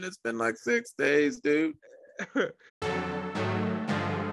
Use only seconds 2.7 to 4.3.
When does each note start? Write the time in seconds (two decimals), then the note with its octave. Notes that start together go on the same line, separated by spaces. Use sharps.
2.82 F2 D3 F#3 A4
3.35 G#2 D#3 F#3 A3
3.88 G2 D3 F3 G#3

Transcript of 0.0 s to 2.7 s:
It's been like six days, dude. well,